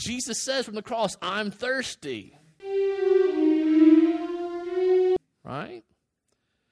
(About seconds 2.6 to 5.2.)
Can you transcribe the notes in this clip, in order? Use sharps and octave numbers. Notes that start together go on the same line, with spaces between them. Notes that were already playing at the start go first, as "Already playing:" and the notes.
Already playing: G4
F#4
D#4
E4
F4
F#4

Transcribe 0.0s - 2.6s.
Jesus says from the cross, I'm thirsty.